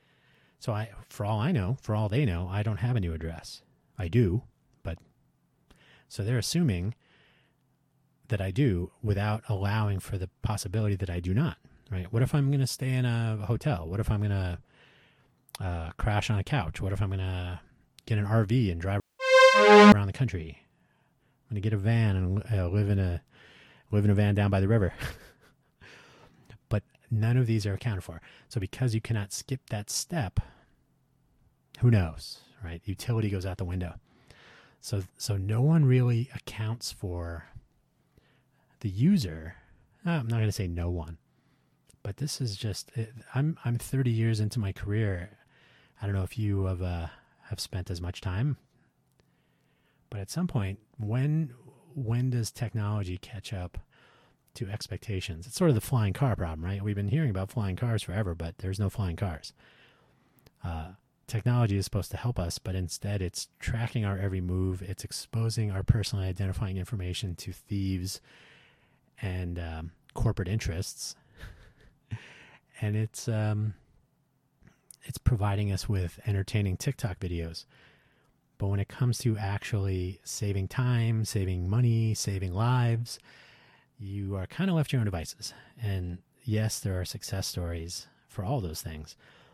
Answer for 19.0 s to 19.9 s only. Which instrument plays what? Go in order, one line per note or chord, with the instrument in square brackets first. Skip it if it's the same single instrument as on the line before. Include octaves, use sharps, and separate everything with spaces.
[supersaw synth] C5
G#3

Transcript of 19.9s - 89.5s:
around the country? I'm going to get a van and uh, live in a live in a van down by the river. but none of these are accounted for. So because you cannot skip that step, who knows, right? Utility goes out the window. So so no one really accounts for the user. Uh, I'm not going to say no one, but this is just I'm I'm 30 years into my career. I don't know if you have uh, have spent as much time but at some point, when when does technology catch up to expectations? It's sort of the flying car problem, right? We've been hearing about flying cars forever, but there's no flying cars. Uh, technology is supposed to help us, but instead it's tracking our every move. It's exposing our personally identifying information to thieves and um, corporate interests, and it's um, it's providing us with entertaining TikTok videos But when it comes to actually saving time, saving money, saving lives, you are kind of left to your own devices. And yes, there are success stories for all those things.